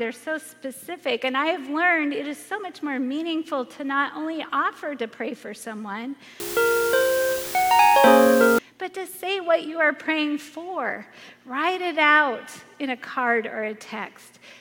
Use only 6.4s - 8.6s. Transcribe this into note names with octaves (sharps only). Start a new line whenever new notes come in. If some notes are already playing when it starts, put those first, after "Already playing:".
Already playing: F4 G#4
A#4
C5
F#5
A#5
G#5
C#5
A#3 C#4 G#4 C5
A#4